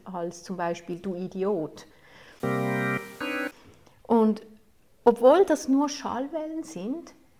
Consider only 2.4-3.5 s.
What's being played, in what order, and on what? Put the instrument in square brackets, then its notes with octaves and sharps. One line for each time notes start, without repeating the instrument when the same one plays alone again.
[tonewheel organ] C3 G3 A#3 C4 G4 A#4
C4 D4 D#4 B4 C#5